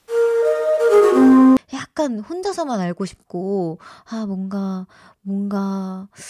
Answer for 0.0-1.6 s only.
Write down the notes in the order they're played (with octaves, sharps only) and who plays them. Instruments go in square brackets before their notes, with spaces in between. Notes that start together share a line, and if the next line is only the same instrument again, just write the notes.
[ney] A#4
D#5
A#4
G#4
F#4
C4